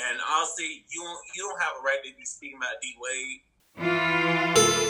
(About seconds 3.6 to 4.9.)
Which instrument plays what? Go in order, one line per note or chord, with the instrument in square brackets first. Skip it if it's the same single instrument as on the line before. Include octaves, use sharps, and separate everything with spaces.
[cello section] E3 F4
[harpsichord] A4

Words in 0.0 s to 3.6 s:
And honestly, you you don't have a right to be speaking about D Wade.